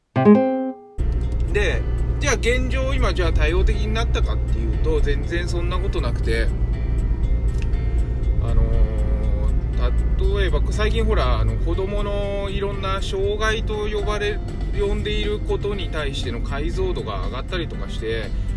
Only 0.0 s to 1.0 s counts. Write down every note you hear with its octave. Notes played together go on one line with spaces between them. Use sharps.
C3
G#3
C4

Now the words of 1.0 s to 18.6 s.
でじゃあ現状今じゃあ多様的になったかっていうと全然そんなことなくて。最近ほらあの子供のいろんな障害と呼ばれ呼んでいることに対しての解像度が上がったりとかして